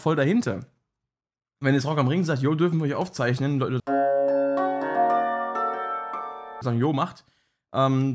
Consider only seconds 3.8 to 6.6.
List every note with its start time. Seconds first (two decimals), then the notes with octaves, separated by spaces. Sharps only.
3.87 C#3
4.28 A5
4.57 F#4
4.81 D#3
4.95 A#3
5.10 D5
5.55 A4
5.73 G5
6.13 D6